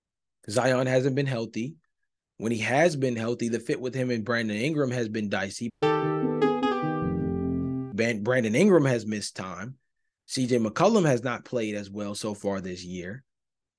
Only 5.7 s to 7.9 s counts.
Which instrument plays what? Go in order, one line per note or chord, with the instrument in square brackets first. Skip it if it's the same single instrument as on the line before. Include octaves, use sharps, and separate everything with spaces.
[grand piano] D#3 [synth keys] G4 A4
[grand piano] D#3
B3
[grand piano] B3 [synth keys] G#4
[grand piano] B3 [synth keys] G#4
[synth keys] G4
[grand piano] D#3
F1
F1
C3
C3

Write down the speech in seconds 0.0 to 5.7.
Zion hasn't been healthy. When he has been healthy, the fit with him and Brandon Ingram has been dicey.